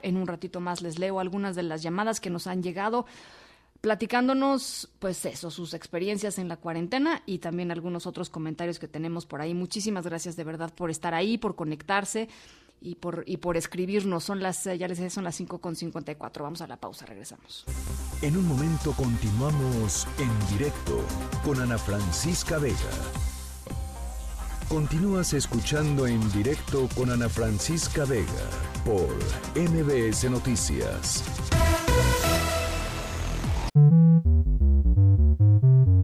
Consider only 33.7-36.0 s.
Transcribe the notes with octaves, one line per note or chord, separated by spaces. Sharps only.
D3
E3
D#2
G1
C#2
A#1
G2
D2
G#2
C3
F#2